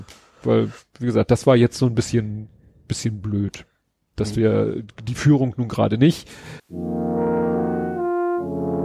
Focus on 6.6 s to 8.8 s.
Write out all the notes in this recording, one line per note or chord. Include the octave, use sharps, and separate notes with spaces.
F2 D#3 A#3
A#4
F#4
F4
F2 C#3 A3 C#4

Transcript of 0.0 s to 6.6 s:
Weil, wie gesagt, das war jetzt so ein bisschen, bisschen blöd. Dass Mhm. wir die Führung nun gerade nicht.